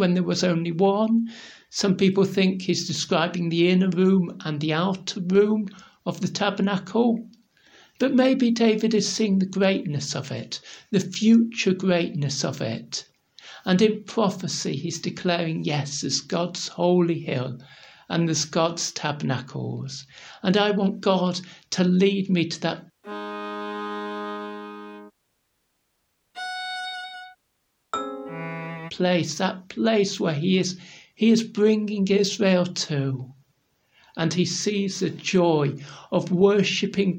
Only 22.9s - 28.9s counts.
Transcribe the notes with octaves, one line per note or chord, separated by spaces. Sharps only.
G#3 D#4
F#5
C4 C#4 G#4 E6
E3